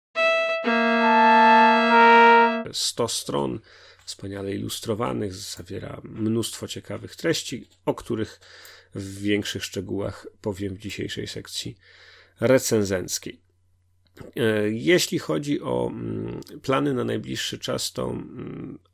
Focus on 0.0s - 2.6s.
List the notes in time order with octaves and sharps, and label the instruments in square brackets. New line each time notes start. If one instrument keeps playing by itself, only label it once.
[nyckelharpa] E5
A#3 E5
[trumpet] A5
A#4